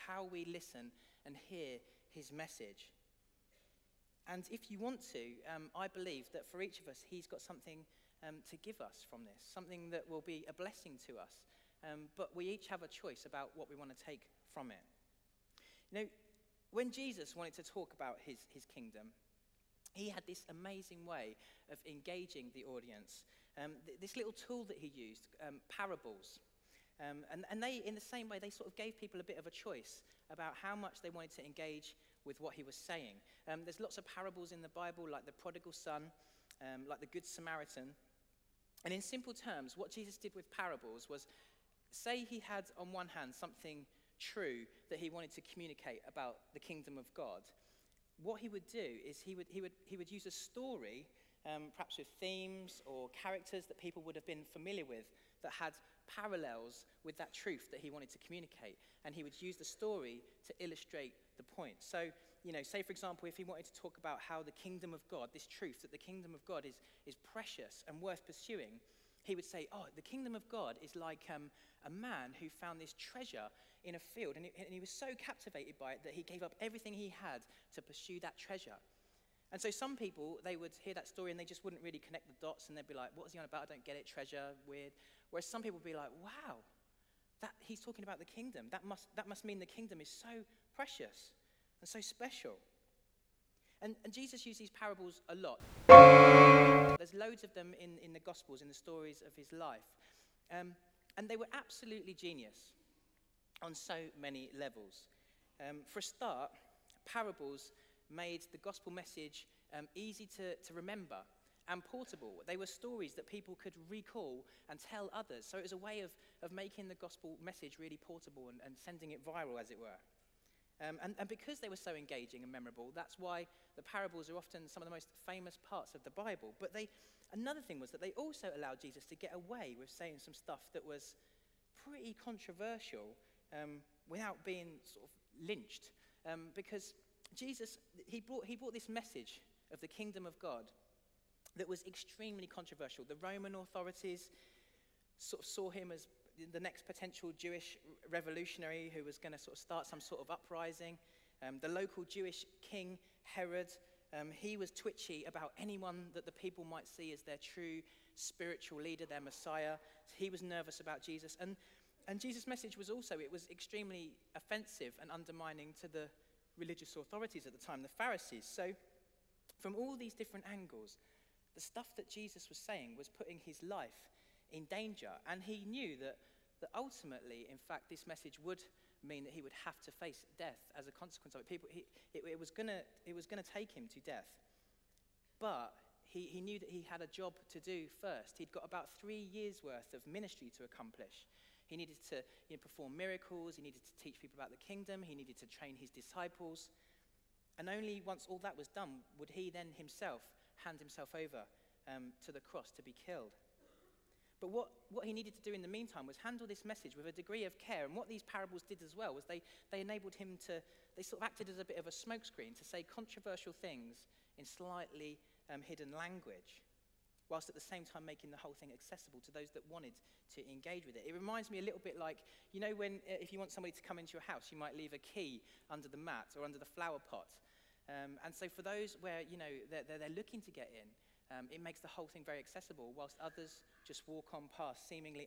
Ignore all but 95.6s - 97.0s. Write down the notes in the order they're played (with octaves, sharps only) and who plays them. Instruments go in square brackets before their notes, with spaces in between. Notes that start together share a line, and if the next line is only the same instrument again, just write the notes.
[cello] D3 C#4 [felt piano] C5 F5 C#6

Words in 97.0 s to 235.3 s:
There's loads of them in, in the Gospels, in the stories of his life. Um, and they were absolutely genius on so many levels. Um, for a start, parables made the gospel message um, easy to, to remember and portable. They were stories that people could recall and tell others. So it was a way of, of making the gospel message really portable and, and sending it viral, as it were. Um, and, and because they were so engaging and memorable, that's why the parables are often some of the most famous parts of the Bible. But they, another thing was that they also allowed Jesus to get away with saying some stuff that was pretty controversial um, without being sort of lynched. Um, because Jesus, he brought, he brought this message of the kingdom of God that was extremely controversial. The Roman authorities sort of saw him as the next potential Jewish revolutionary who was going to sort of start some sort of uprising. Um, the local Jewish king, Herod, um, he was twitchy about anyone that the people might see as their true spiritual leader, their Messiah. He was nervous about Jesus. And, and Jesus' message was also, it was extremely offensive and undermining to the religious authorities at the time, the Pharisees. So, from all these different angles, the stuff that Jesus was saying was putting his life in danger. And he knew that, that ultimately, in fact, this message would mean that he would have to face death as a consequence of it. People, he, it, it was going to it was going to take him to death. But he, he knew that he had a job to do first. He'd got about three years' worth of ministry to accomplish. He needed to you know, perform miracles, he needed to teach people about the kingdom, he needed to train his disciples. And only once all that was done would he then himself hand himself over um, to the cross to be killed. But what, what he needed to do in the meantime was handle this message with a degree of care. And what these parables did as well was they, they enabled him to, they sort of acted as a bit of a smokescreen to say controversial things in slightly um, hidden language, whilst at the same time making the whole thing accessible to those that wanted to engage with it. It reminds me a little bit like, you know, when uh, if you want somebody to come into your house, you might leave a key under the mat or under the flower pot. Um, and so for those where, you know, they're, they're looking to get in, um, it makes the whole thing very accessible, whilst others just walk on past, seemingly